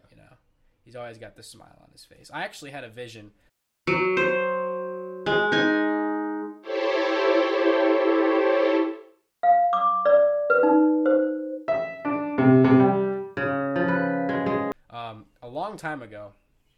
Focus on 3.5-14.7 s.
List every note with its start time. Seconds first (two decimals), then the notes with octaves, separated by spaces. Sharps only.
3.87 F#3
4.17 C5
5.26 G#3
5.52 D#4 G#5
6.62 E4 G4 A4 C5 C#5
9.43 F5
9.73 D6
10.06 D5
10.50 B4
10.63 D#4
11.06 C5
11.68 E5
12.05 D4
12.38 C3
12.64 C3
12.80 G3
13.37 C#3
13.76 F3
13.88 B4
14.29 G#3
14.46 G#3